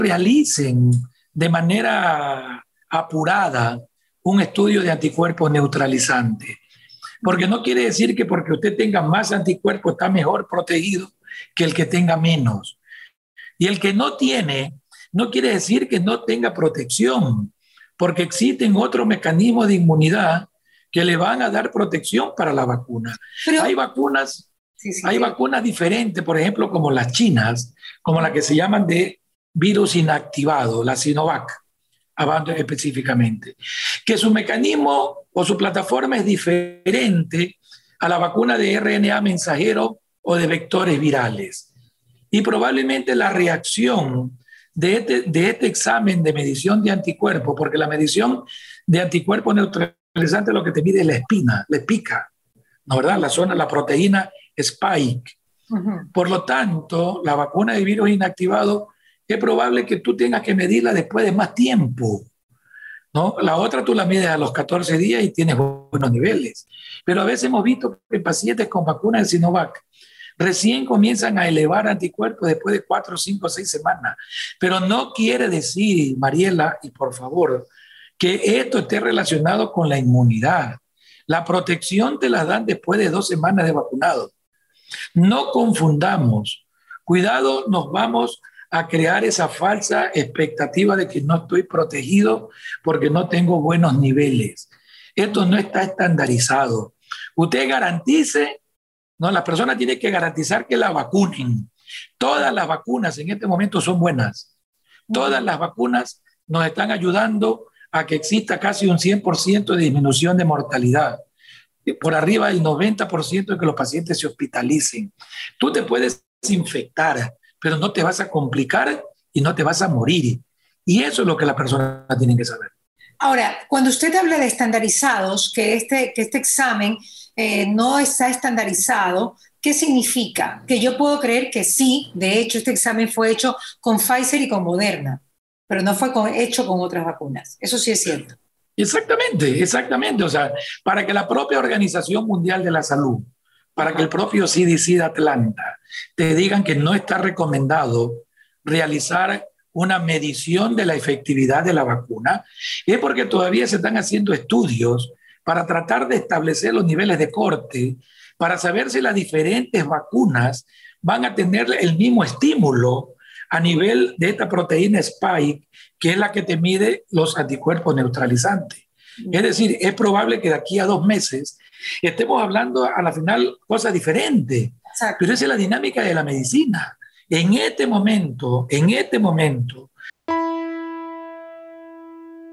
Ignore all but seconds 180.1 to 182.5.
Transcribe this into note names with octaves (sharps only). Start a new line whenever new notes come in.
E4 B5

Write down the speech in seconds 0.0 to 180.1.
realicen de manera apurada un estudio de anticuerpos neutralizante. Porque no quiere decir que porque usted tenga más anticuerpos está mejor protegido que el que tenga menos. Y el que no tiene, no quiere decir que no tenga protección, porque existen otros mecanismos de inmunidad que le van a dar protección para la vacuna. Hay vacunas hay vacunas diferentes, por ejemplo, como las chinas, como la que se llaman de virus inactivado, la Sinovac, hablando específicamente, que su mecanismo o su plataforma es diferente a la vacuna de RNA mensajero o de vectores virales. Y probablemente la reacción de este, de este examen de medición de anticuerpos, porque la medición de anticuerpos neutralizante lo que te mide es la espina, la pica, ¿no verdad? La zona, la proteína spike. Por lo tanto, la vacuna de virus inactivado es probable que tú tengas que medirla después de más tiempo. ¿no? La otra tú la mides a los 14 días y tienes buenos niveles. Pero a veces hemos visto que pacientes con vacuna de Sinovac recién comienzan a elevar anticuerpos después de 4, 5, 6 semanas. Pero no quiere decir, Mariela, y por favor, que esto esté relacionado con la inmunidad. La protección te la dan después de dos semanas de vacunado. No confundamos. Cuidado, nos vamos a crear esa falsa expectativa de que no estoy protegido porque no tengo buenos niveles. Esto no está estandarizado. Usted garantice, no, la persona tiene que garantizar que la vacunen. Todas las vacunas en este momento son buenas. Todas las vacunas nos están ayudando a que exista casi un 100% de disminución de mortalidad por arriba del 90% de que los pacientes se hospitalicen. Tú te puedes infectar, pero no te vas a complicar y no te vas a morir. Y eso es lo que la persona tiene que saber. Ahora, cuando usted habla de estandarizados, que este, que este examen eh, no está estandarizado, ¿qué significa? Que yo puedo creer que sí, de hecho, este examen fue hecho con Pfizer y con Moderna, pero no fue hecho con otras vacunas. Eso sí es cierto. Exactamente, exactamente. O sea, para que la propia Organización Mundial de la Salud, para que el propio CDC de Atlanta te digan que no está recomendado realizar una medición de la efectividad de la vacuna, es porque todavía se están haciendo estudios para tratar de establecer los niveles de corte, para saber si las diferentes vacunas van a tener el mismo estímulo a nivel de esta proteína spike, que es la que te mide los anticuerpos neutralizantes. Es decir, es probable que de aquí a dos meses estemos hablando a la final cosas diferentes, pero esa es la dinámica de la medicina. En este momento, en este momento,